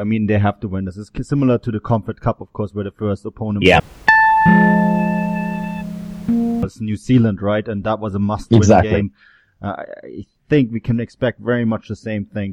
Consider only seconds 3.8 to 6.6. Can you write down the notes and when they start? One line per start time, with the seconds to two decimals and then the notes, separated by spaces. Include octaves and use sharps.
4.08 A5
4.46 F3 G#3
6.28 A#3